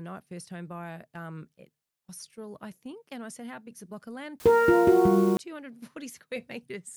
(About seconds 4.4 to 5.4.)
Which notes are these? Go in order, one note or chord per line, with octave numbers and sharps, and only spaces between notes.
A#4
F4
F#4
G3